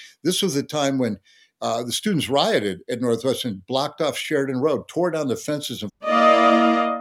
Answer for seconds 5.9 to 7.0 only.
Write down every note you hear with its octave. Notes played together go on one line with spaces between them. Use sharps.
A#3 E4 D5 D#5 F5